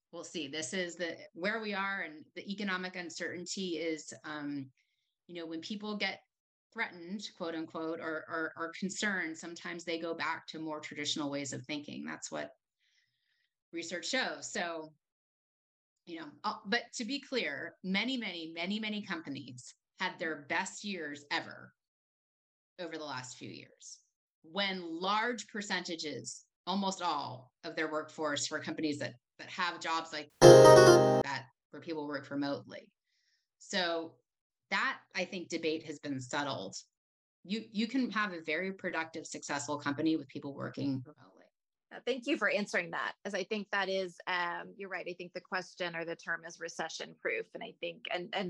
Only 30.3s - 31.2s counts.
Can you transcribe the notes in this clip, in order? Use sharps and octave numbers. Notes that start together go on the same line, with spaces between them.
C3 D#3 G#3 C4 F4
D#4
F#4
F4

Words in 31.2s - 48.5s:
that where people work remotely. So that I think debate has been settled. You you can have a very productive, successful company with people working remotely. Thank you for answering that, as I think that is, um, you're right. I think the question or the term is recession proof, and I think and and